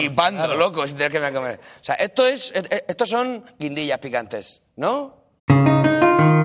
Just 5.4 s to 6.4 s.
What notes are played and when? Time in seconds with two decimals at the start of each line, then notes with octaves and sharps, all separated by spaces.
5.50 C#3
5.66 D#4
5.84 D#4
6.02 F4
6.19 D#3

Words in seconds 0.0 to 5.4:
flipando, Claro. loco, sin tener que me comer. O sea, esto es, eh, eh, estos son guindillas picantes, ¿no?